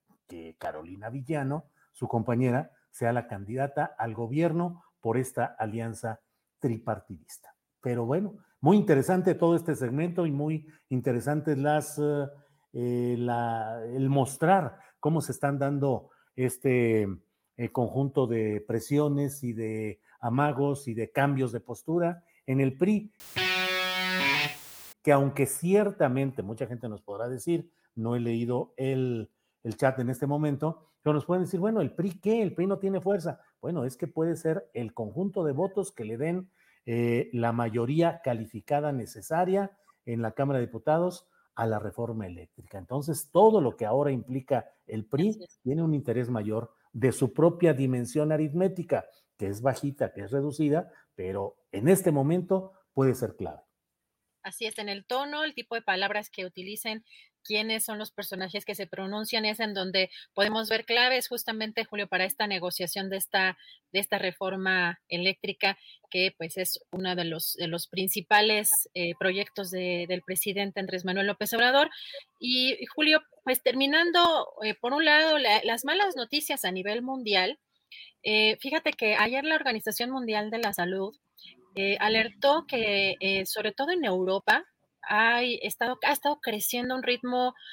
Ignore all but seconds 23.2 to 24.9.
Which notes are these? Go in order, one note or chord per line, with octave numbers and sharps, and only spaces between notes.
F#3
C#3
D3